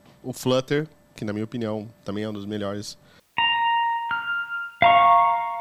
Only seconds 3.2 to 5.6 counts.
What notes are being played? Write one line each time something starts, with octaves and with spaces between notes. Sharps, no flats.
A#5
F6
F5 A#5 C#6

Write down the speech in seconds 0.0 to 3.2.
o Flutter, que na minha opinião também é um dos melhores